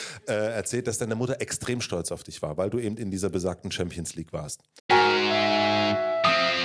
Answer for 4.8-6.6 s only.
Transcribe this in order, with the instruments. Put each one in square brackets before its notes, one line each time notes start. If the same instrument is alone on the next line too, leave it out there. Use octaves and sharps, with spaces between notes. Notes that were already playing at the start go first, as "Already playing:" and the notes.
[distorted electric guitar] G#2 [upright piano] F#4 G#5 [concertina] A#4
[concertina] E5
[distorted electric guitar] F3 C4 [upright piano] D#6